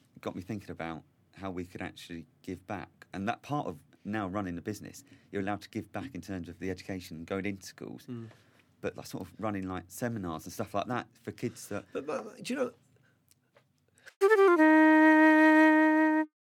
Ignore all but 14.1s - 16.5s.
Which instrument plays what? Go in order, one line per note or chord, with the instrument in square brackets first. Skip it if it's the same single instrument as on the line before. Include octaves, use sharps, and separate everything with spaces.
[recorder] G4
A4
G4
F4
D#4